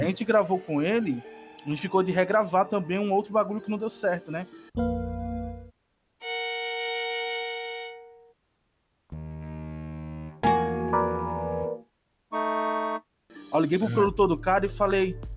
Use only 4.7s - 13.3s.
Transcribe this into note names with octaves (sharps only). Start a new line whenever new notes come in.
A1 F2 A#3 B4 F5
A#4 F#5
D#2
E2 E3 F3 A#3 F#4 G#5
A#4 B4 D5
A3 D#4 C#6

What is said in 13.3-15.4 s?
Eu liguei pro Uhum. produtor do cara e falei: